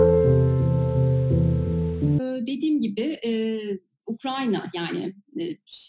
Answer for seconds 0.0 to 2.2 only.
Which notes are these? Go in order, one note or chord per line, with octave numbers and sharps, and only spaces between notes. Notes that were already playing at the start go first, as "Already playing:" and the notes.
Already playing: E2 A4 C5
C3
E2
C3
E2
E2
D3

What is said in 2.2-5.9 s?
dediğim gibi Ukrayna yani e,